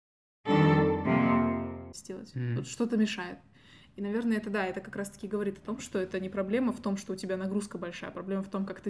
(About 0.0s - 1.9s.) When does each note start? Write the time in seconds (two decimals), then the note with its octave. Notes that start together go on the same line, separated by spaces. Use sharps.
0.46 F2 D#3 G3 D4 A4
1.05 F2 C3 F3 A#3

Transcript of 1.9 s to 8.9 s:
и сделать. Вот что-то мешает. И, наверное, это да, это как раз-таки говорит о том, что это не проблема в том, что у тебя нагрузка большая, а проблема в том, как ты